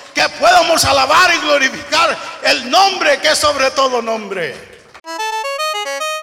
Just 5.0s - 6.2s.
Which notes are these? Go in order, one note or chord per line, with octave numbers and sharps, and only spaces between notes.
E4
A4
A4
C#5
D#5
G#4
C#4
D#5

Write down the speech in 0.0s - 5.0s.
Que podamos alabar y glorificar el nombre que es sobre todo nombre.